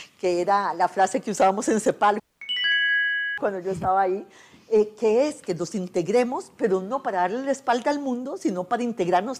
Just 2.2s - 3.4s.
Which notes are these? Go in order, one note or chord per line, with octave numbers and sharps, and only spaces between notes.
C#7
F#7
B6
G#6
C#7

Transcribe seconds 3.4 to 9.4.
cuando yo estaba ahí, eh, que es que nos integremos, pero no para darle la espalda al mundo, sino para integrarnos